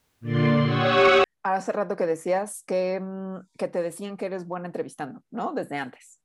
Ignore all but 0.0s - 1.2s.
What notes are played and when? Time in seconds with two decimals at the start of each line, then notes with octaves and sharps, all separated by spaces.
0.20 A#2 D3 D5 C6
0.62 G4 C#5 F#5 C#6 D#6 E6